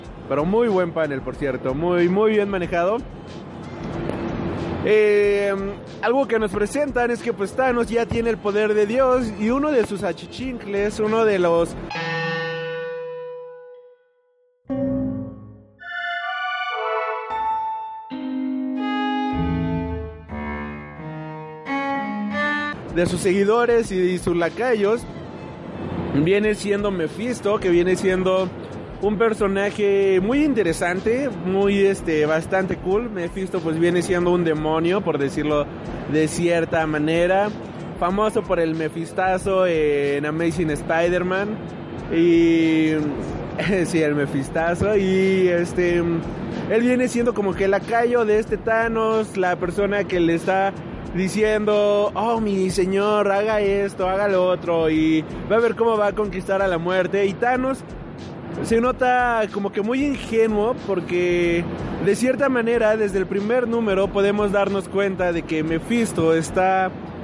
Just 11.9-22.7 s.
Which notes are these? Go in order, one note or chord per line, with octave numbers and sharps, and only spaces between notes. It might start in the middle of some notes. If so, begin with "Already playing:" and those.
B4 G#5
B1 G#2 C4 C#5
F5 F#6 A6
F#5 D6 F#6
A4 B4 E5 C#6 E6
A5
C4 D#4
G#4
G#1 D#2 E3 A3
D2
D#3
C#4
G#3
D4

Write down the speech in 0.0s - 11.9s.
Pero muy buen panel, por cierto. Muy, muy bien manejado. Eh, algo que nos presentan es que pues Thanos ya tiene el poder de Dios y uno de sus achichincles, uno de los